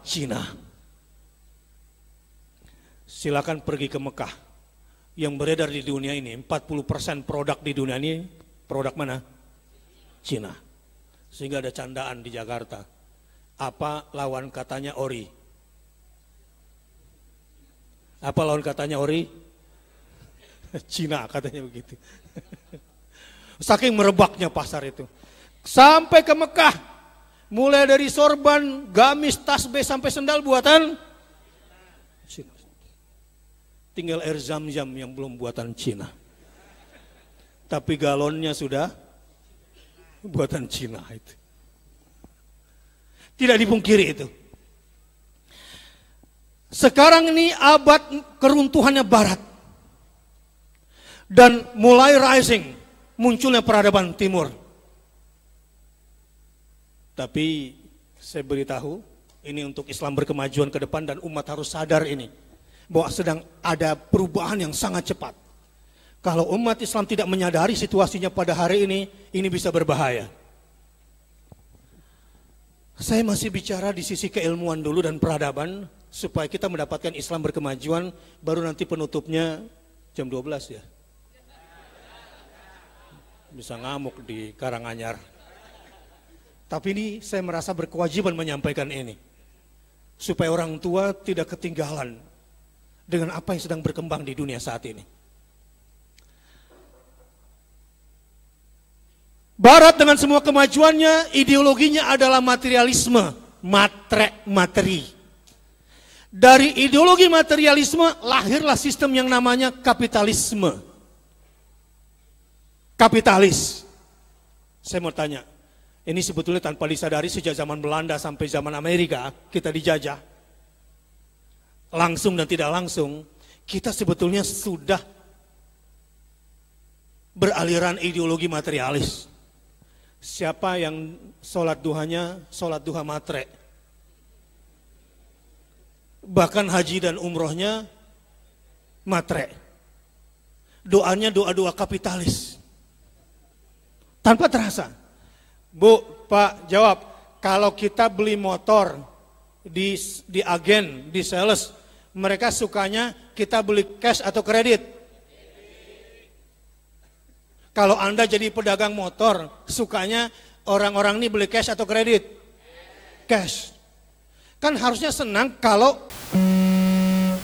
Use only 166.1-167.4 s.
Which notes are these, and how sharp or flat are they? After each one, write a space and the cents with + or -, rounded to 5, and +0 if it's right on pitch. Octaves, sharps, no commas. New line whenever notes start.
F#3 +25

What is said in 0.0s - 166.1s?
Cina. Silakan pergi ke Mekah. Yang beredar di dunia ini, 40% produk di dunia ini, produk mana? Cina. Sehingga ada candaan di Jakarta. Apa lawan katanya ori? Apa lawan katanya ori? Cina katanya begitu. Saking merebaknya pasar itu. Sampai ke Mekah. Mulai dari sorban, gamis, tasbih sampai sendal buatan Cina. Tinggal air zam-zam yang belum buatan Cina. Tapi galonnya sudah buatan Cina itu. Tidak dipungkiri itu. Sekarang ini abad keruntuhannya barat. Dan mulai rising, munculnya peradaban timur. Tapi saya beritahu, ini untuk Islam berkemajuan ke depan dan umat harus sadar ini. Bahwa sedang ada perubahan yang sangat cepat. Kalau umat Islam tidak menyadari situasinya pada hari ini, ini bisa berbahaya. Saya masih bicara di sisi keilmuan dulu dan peradaban supaya kita mendapatkan Islam berkemajuan baru nanti penutupnya jam 12 ya. Bisa ngamuk di Karanganyar. Tapi ini saya merasa berkewajiban menyampaikan ini. Supaya orang tua tidak ketinggalan dengan apa yang sedang berkembang di dunia saat ini. Barat dengan semua kemajuannya, ideologinya adalah materialisme, matre, materi. Dari ideologi materialisme lahirlah sistem yang namanya kapitalisme. Kapitalis. Saya mau tanya, ini sebetulnya tanpa disadari sejak zaman Belanda sampai zaman Amerika kita dijajah. Langsung dan tidak langsung, kita sebetulnya sudah beraliran ideologi materialis. Siapa yang sholat duhanya, sholat duha matre. Bahkan haji dan umrohnya matre. Doanya doa-doa kapitalis. Tanpa terasa. Bu, Pak, jawab. Kalau kita beli motor di, di agen, di sales, mereka sukanya kita beli cash atau kredit. Kalau Anda jadi pedagang motor, sukanya orang-orang ini beli cash atau kredit? Cash. Kan harusnya senang kalau